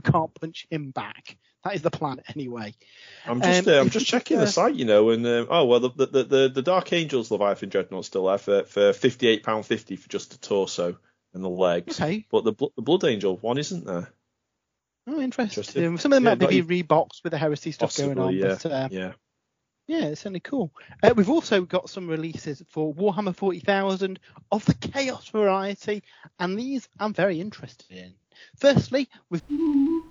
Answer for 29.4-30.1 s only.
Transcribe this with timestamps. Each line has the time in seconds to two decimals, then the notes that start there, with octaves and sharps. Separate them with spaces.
29.50 D4
29.58 E4
29.66 D4
29.74 C#4
29.86 E4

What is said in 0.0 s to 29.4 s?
can't punch him back. That is the plan anyway. I'm just Um, uh, I'm just checking could, the uh, site, you know, and um, oh well, the, the the the Dark Angels Leviathan Dreadnought still there for for fifty eight pound fifty for just the torso and the legs, Okay. but the the Blood Angel one isn't there. Oh, interesting. Interesting. Some of them Yeah, might be even- reboxed with the heresy stuff going on, yeah, but uh, yeah. Yeah, it's certainly cool. Uh, we've also got some releases for Warhammer 40,000 of the Chaos variety, and these I'm very interested in. Firstly, we've